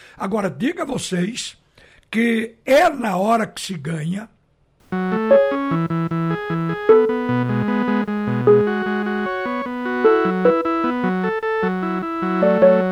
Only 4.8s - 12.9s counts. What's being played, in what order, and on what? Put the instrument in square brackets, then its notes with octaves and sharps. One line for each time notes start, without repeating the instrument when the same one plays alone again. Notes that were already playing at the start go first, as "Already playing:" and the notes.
[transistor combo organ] F#3
A3
[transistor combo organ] G#4 [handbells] C#5
[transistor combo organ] C#4
E3
E3
E3
G#4
E3
G#4
[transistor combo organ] B3 [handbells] A4
[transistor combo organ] B3
B2
G#3
B3
G#3
G#3
B2
[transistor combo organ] G#3 [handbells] G#4
[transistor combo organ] F#4
G#3
F#4
C#5
B3
B3
F#4
[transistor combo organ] E4 [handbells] A4
[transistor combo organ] F#3
[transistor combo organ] E4 [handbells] B4
[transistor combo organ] E4
B3
F#3
A4
A4
F#3
E4
E4
F#3
[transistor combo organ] A3 [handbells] D5
[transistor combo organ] F#3 [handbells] C#5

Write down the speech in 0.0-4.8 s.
Agora, diga a vocês que é na hora que se ganha